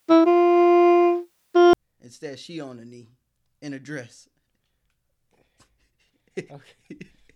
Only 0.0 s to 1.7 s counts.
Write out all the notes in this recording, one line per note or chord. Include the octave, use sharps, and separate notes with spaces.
E4
F4
F4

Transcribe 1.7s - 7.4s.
Instead, she on the knee in a dress. Okay.